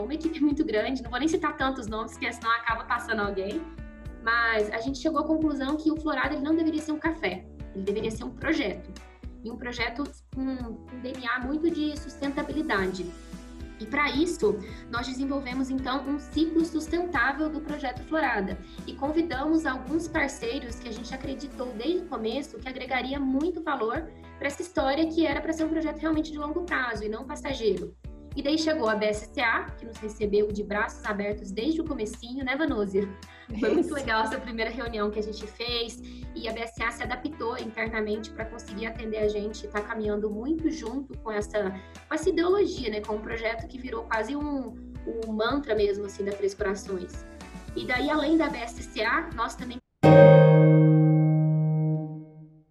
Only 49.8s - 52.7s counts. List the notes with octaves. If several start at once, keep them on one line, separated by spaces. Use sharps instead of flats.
D#3 D#4 C5 C#5